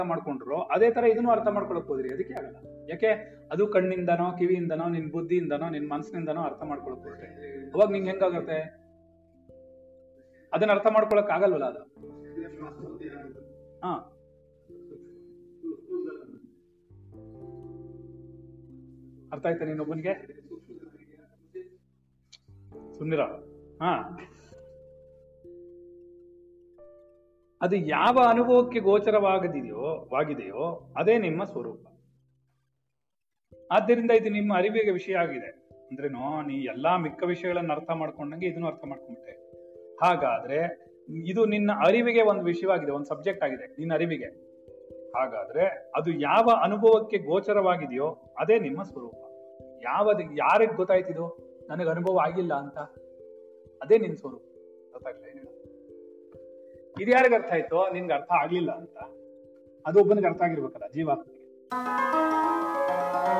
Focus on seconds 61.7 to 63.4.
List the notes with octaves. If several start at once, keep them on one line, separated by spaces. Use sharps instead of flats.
B3
G#4
C5
D#4
G#4
E4
D6
C#5
F3
G#4
F4
F#3